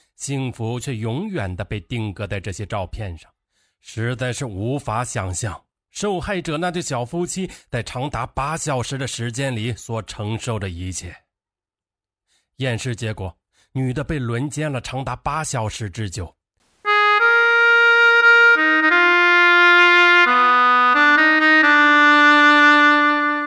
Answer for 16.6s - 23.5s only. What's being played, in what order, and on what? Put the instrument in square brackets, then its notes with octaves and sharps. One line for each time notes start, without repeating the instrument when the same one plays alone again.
[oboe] G#4
A#4
A#4
D#4
D#4
F4
B3
D4
D#4
D#4
D4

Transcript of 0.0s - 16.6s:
幸福却永远的被定格在这些照片上，实在是无法想象受害者那对小夫妻在长达八小时的时间里所承受的一切。验尸结果，女的被轮奸了长达八小时之久，